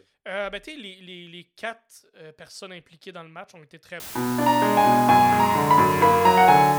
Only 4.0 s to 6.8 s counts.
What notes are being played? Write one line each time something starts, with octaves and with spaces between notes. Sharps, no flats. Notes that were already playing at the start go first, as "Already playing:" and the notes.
B2
D4
A#5
G#3
G#5
B2
F#2 G#5
G#3
A#5
D3
B5
F#2
A#3 B5
F#3 A#5
F#5
D3 G#5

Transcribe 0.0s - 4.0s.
Euh, ben, les, les, les quatre euh, personnes impliquées dans le match ont été très